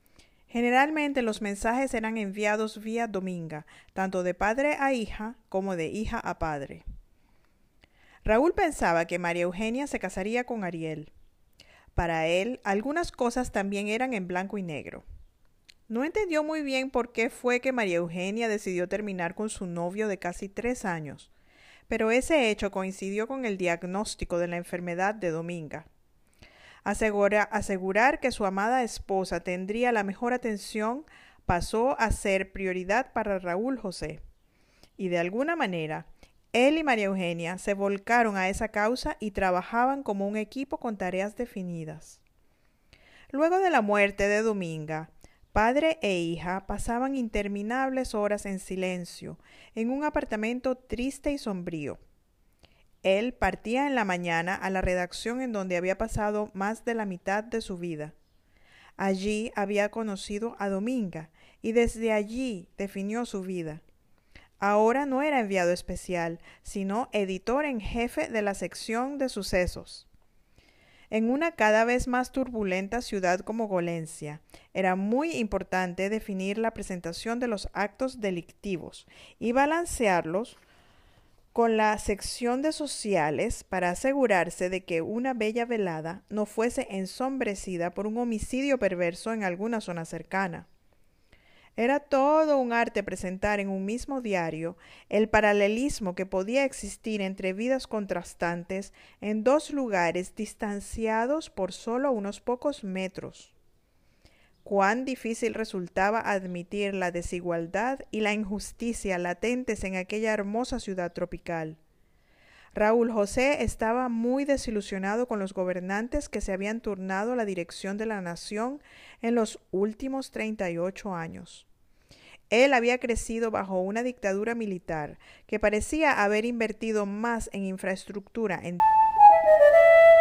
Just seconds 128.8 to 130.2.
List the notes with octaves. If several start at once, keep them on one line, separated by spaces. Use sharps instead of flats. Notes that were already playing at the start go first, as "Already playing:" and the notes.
Already playing: A5
G#5
E5
D#5
D5
E5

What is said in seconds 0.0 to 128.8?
Generalmente los mensajes eran enviados vía dominga, tanto de padre a hija como de hija a padre. Raúl pensaba que María Eugenia se casaría con Ariel. Para él, algunas cosas también eran en blanco y negro. No entendió muy bien por qué fue que María Eugenia decidió terminar con su novio de casi tres años, pero ese hecho coincidió con el diagnóstico de la enfermedad de Dominga asegurar que su amada esposa tendría la mejor atención pasó a ser prioridad para Raúl José. Y de alguna manera, él y María Eugenia se volcaron a esa causa y trabajaban como un equipo con tareas definidas. Luego de la muerte de Dominga, padre e hija pasaban interminables horas en silencio, en un apartamento triste y sombrío. Él partía en la mañana a la redacción en donde había pasado más de la mitad de su vida. Allí había conocido a Dominga y desde allí definió su vida. Ahora no era enviado especial, sino editor en jefe de la sección de sucesos. En una cada vez más turbulenta ciudad como Golencia, era muy importante definir la presentación de los actos delictivos y balancearlos con la sección de sociales para asegurarse de que una bella velada no fuese ensombrecida por un homicidio perverso en alguna zona cercana. Era todo un arte presentar en un mismo diario el paralelismo que podía existir entre vidas contrastantes en dos lugares distanciados por solo unos pocos metros cuán difícil resultaba admitir la desigualdad y la injusticia latentes en aquella hermosa ciudad tropical. Raúl José estaba muy desilusionado con los gobernantes que se habían turnado la dirección de la nación en los últimos 38 años. Él había crecido bajo una dictadura militar que parecía haber invertido más en infraestructura en